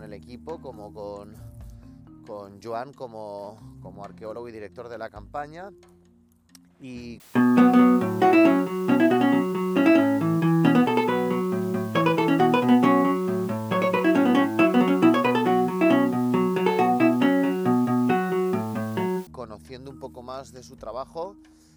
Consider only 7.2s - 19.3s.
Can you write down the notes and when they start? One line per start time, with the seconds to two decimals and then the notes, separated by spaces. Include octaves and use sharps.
7.35 B2
7.57 F#3 B3
7.73 B3
7.79 F#3
8.01 A2
8.22 A2 F#4
8.33 E4
8.45 F#3 C#4
8.66 F#3
8.88 B2 C#4
9.00 E4
9.10 B2 F#4
9.21 C#4
9.32 F#3
9.55 F#3
9.76 A2 C#4
9.86 E4
9.95 A2 C#4
10.21 E3
10.42 E3
10.64 B2 C#4
10.75 B3
10.86 B2 A4
10.97 A4
11.08 F#3 B4
11.31 F#3
11.52 A2
11.74 A2
11.95 E3 C#5
12.06 B4
12.17 E3 A4
12.28 C#4
12.39 B2 F#4
12.54 B4
12.62 B2
12.69 B3
12.83 F#3 C#4
13.05 F#3
13.28 A2
13.49 A2
13.71 F#3 C#5
13.82 C#5
13.93 F#3 B4
14.04 E4
14.15 A2 C#4
14.25 B3
14.35 C#4
14.37 A2
14.59 F#3 E4
14.74 B3
14.81 F#3
14.88 C#4
15.02 B2 E4
15.14 C#5
15.24 B2 B4
15.35 A4
15.46 F#3 F#4
15.68 F#3
15.81 E4
15.90 B2 C#4
16.13 B2
16.34 F#3
16.56 F#3
16.66 A4
16.78 B2 F#4
17.00 B2 E4
17.21 F#3 C#4
17.43 F#3
17.65 B2
17.87 B2
18.09 F#3 F#4
18.32 F#3
18.53 A2
18.75 A2
18.97 F#3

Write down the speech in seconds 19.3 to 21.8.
conociendo un poco más de su trabajo,